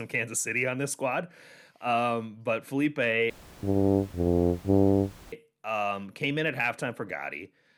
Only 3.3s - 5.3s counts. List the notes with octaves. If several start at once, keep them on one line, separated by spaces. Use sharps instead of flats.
G2
F2
G2